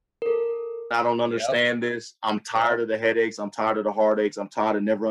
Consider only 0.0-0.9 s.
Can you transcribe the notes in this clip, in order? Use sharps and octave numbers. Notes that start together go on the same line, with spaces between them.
A4 A#4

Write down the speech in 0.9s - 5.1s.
I don't understand this. I'm tired of the headaches. I'm tired of the heartaches. I'm tired of never hmm.